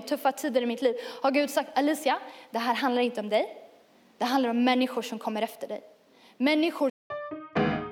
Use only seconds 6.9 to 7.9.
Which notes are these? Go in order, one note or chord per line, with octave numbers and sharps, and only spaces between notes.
D5
D#4
C#2 G#2 D#3 E3 A#3 B3
D#4